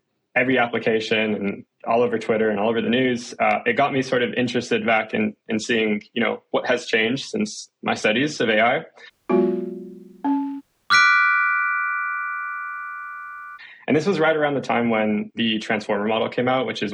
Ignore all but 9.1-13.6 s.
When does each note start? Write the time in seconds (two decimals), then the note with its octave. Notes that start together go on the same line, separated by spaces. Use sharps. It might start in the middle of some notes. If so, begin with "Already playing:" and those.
9.30 F#3 G#3 B3 F4 F#4
10.24 C#4
10.90 D6 F6 F#6 B6 D7